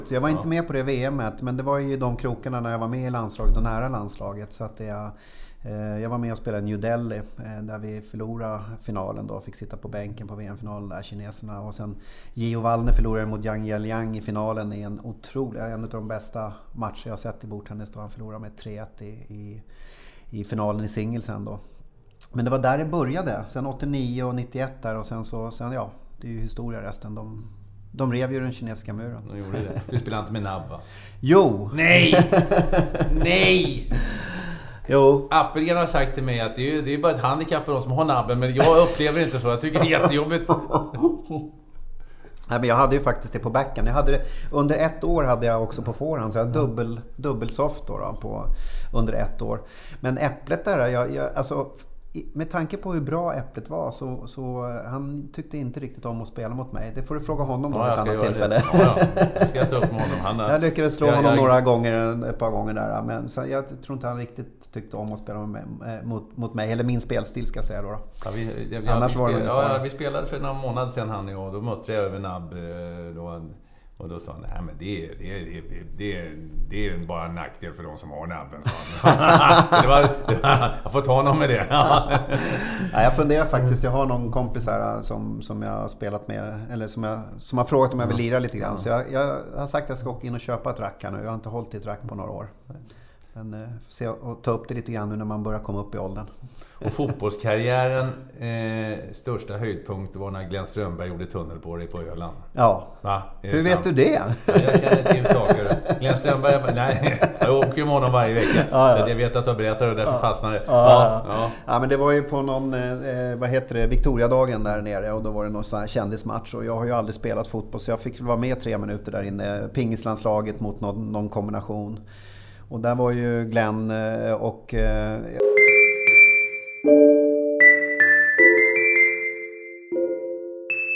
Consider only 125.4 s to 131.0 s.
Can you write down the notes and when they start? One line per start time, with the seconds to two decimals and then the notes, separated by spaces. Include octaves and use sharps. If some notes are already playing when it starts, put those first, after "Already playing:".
Already playing: G#4 C5
125.57 C7
125.68 D7
126.07 D7
126.84 D4 A4 D5
127.60 B6
128.00 A6
128.38 F4 A4 C5 B6
128.58 C7
128.76 D7
128.96 C7
129.92 F4 A4 C5
130.70 E7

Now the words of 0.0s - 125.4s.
Ja. Jag var inte med på det VMet. Men det var ju de krokarna när jag var med i landslaget och nära landslaget. Så att det... Eh, jag var med och spelade New Delhi eh, där vi förlorade finalen då. Fick sitta på bänken på VM-finalen där, kineserna. Och sen Gio Wallner förlorade mot Yang Yeliang i finalen i en otrolig, en av de bästa matcher jag sett i bordtennis. Då han förlorade med 3-1 i, i, i, finalen i singelsen då. Men det var där det började. Sen 89 och 91 där och sen så, sen ja, det är ju historia resten. De, de rev ju den kinesiska muren. De gjorde det. Du spelade inte med nabb va? Jo! Nej! Nej! Jo. Appelgren har sagt till mig att det är, det är bara ett handikapp för oss som har nabben, men jag upplever inte så. Jag tycker det är jättejobbigt. Nej, men jag hade ju faktiskt det på backen. Jag hade det, under ett år hade jag också på forehand, så jag hade dubbel, dubbelsoft då, då på, under ett år. Men äpplet där, jag, jag, alltså med tanke på hur bra Äpplet var så, så han tyckte inte riktigt om att spela mot mig. Det får du fråga honom då ja, ett annat tillfälle. Ja, ja. Ska jag ta upp med honom? Han, jag lyckades slå jag, honom jag, några gånger, ett par gånger där. Men så jag tror inte han riktigt tyckte om att spela med, eh, mot, mot mig. Eller min spelstil ska jag säga då. Ja, vi, ja, Annars vi, var det ja, vi spelade för några månader sedan han och jag. Då mötte jag över Nab. Eh, då, och då sa han, nej men det, det, det, det, det är bara en nackdel för de som har nabben, det var, Jag får ta honom med det. ja, jag funderar faktiskt, jag har någon kompis här som, som jag har spelat med, eller som, jag, som har frågat om jag vill lira lite grann. Så jag, jag har sagt att jag ska åka in och köpa ett rack här nu. Jag har inte hållit i ett rack på några år. Men eh, se och ta upp det lite grann nu när man börjar komma upp i åldern. Och fotbollskarriären, eh, största höjdpunkt var när Glenn Strömberg gjorde tunnel på dig på Öland. Ja. Va? Hur vet sant? du det? Ja, Jag känner till saker. Glenn Strömberg, nej, jag åker ju med honom varje vecka. Ja, ja. Så jag vet att du har berättat det och därför fastnar det. Ja, ja. ja. ja, men det var ju på någon, eh, vad heter det, Victoriadagen där nere och då var det någon sån här kändismatch och jag har ju aldrig spelat fotboll så jag fick vara med tre minuter där inne. Pingislandslaget mot någon, någon kombination. Och där var ju Glenn eh, och eh,